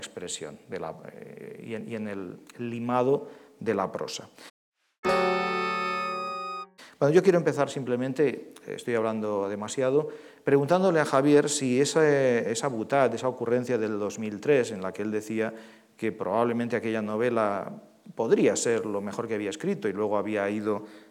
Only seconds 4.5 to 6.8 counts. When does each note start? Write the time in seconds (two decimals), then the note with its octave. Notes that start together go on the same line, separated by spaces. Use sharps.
5.05 D2 F#3 F#4 G4 A4 C#5 D#6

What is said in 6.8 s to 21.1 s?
Bueno, yo quiero empezar simplemente, estoy hablando demasiado, preguntándole a Javier si esa, esa butad, esa ocurrencia del 2003, en la que él decía que probablemente aquella novela podría ser lo mejor que había escrito y luego había ido